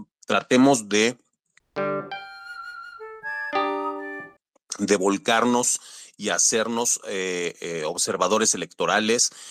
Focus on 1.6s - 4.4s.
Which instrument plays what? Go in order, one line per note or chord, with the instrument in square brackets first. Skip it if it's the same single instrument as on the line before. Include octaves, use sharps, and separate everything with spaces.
[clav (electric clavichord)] D3 G3
[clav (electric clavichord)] G5 [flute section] F6
[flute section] A4
D5 A5 G#6
[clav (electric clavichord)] D4 G4 [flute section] A#5 D#6
[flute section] D5